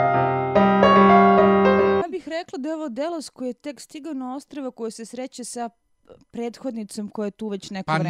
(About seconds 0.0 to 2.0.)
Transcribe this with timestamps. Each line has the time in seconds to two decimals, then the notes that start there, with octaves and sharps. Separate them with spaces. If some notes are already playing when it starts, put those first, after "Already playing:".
Already playing: C3 D#5 F5
0.14 C3
0.55 G3 D#5
0.83 C#5
0.96 G3
1.09 F5
1.38 G3 D#5
1.65 C5
1.79 G3